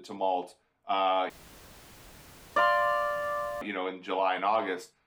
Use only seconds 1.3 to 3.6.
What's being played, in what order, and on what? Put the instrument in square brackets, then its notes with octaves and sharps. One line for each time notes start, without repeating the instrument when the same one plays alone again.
[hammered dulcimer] D5 F5 C6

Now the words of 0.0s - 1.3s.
tumult, uh,